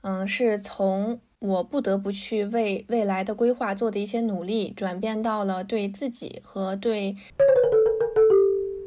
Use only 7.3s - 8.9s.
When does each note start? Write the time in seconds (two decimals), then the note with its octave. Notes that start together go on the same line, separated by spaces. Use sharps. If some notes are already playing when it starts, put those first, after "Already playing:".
7.40 C#5
7.48 C5
7.56 B4
7.64 A#4
7.72 A4
7.86 A#4
8.01 A#4
8.16 A4
8.30 G4